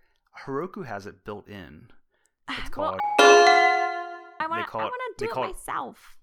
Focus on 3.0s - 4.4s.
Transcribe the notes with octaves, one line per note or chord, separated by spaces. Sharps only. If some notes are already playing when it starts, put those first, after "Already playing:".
Already playing: G#5
F4 G#4
F#5